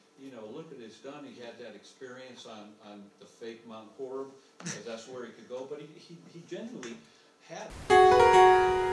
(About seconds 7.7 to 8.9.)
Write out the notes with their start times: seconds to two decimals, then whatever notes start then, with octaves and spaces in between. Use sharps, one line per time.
7.90 F#4 G#4
8.11 B4
8.20 A#4
8.33 F#4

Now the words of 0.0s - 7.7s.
you know, look at his done. He had that experience on on the fake Mount Horeb, because that's where he could go. But he, he he genuinely had.